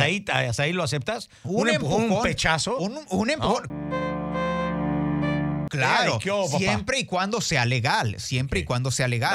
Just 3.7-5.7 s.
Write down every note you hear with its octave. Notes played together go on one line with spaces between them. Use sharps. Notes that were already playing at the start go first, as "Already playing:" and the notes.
Already playing: D2 D3 F3
C5
C5
D5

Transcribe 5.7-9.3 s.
claro. Siempre y cuando sea legal. Siempre y cuando sea legal.